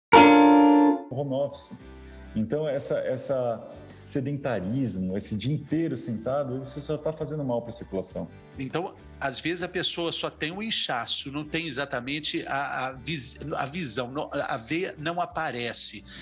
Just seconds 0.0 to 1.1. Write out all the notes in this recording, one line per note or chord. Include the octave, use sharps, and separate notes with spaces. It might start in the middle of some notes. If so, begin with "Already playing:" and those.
C#4 D4 F4 A4 A#4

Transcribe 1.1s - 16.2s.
home office. Então essa, essa sedentarismo, esse dia inteiro sentado, isso só está fazendo mal para a circulação. Então, às vezes a pessoa só tem um inchaço, não tem exatamente a, a, vis, a visão, a veia não aparece